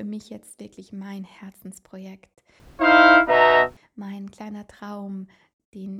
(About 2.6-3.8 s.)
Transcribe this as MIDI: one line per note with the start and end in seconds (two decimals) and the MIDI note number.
2.81 3.19 63
2.81 3.19 64
2.81 3.19 72
2.81 3.19 77
3.28 3.62 47
3.28 3.62 59
3.28 3.62 63
3.28 3.62 76
3.28 3.62 82